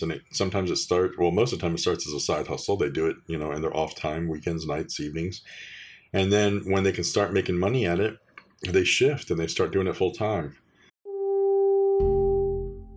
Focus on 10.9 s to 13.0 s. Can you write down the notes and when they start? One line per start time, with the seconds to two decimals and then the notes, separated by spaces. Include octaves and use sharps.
11.07 G4
12.00 F1 E2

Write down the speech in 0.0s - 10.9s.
And it, sometimes it starts, well, most of the time it starts as a side hustle. They do it, you know, in their off time, weekends, nights, evenings. And then when they can start making money at it, they shift and they start doing it full time.